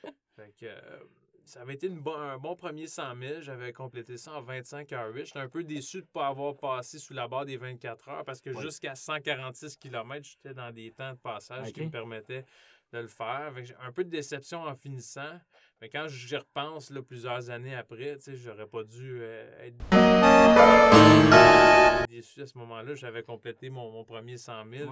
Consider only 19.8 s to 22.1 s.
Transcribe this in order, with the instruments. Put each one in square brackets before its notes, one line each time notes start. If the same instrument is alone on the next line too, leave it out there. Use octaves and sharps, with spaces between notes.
[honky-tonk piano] F#3 [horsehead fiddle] A#3 D#5
[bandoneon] C#4 A5 D#6
[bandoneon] A4 D5 [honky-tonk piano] B4 F5
[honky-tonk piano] A2 D#3 [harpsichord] G#3 D4 A#5
[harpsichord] A#2 E5 [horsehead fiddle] F#4 [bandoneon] D#5 G#5 A5 [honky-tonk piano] F6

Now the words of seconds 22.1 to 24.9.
déçu à ce moment-là. J'avais complété mon, mon premier 100 000.